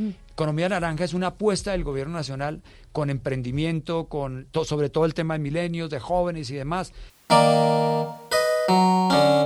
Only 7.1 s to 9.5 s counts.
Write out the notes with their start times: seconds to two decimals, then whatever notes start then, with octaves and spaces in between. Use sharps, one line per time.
7.30 D#3 A#3 D5
8.32 B4 D#5
8.69 F#3
9.10 D3 C#4